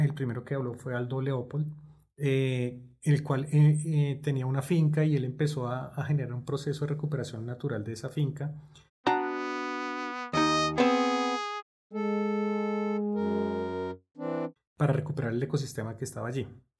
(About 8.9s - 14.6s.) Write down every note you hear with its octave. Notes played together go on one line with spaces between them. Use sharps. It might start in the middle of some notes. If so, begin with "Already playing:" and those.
B3 D4 F#4 A#5
D#2 D#4 D#5
B3 C4 G#4
G#3 A4
F#2 A#4
E3 C4 D4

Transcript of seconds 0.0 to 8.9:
El primero que habló fue Aldo Leopold, eh, el cual eh, eh, tenía una finca y él empezó a, generar un proceso de recuperación natural de esa finca